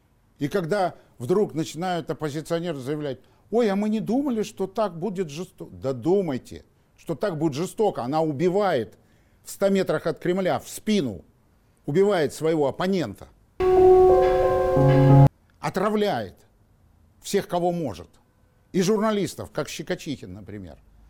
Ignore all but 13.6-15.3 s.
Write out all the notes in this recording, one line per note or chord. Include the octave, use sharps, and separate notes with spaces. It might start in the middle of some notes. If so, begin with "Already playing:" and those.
Already playing: F#4
F#4
C5
C5
C#3
C#3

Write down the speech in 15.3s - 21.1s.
отравляет всех, кого может. И журналистов, как Щекочихин, например.